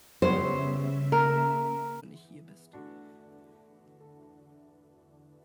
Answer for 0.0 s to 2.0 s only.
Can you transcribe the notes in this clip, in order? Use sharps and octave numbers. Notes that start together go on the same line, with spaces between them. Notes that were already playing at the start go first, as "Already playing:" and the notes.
C#3 G3 B3 C5 C#5 E5
A#3 A#4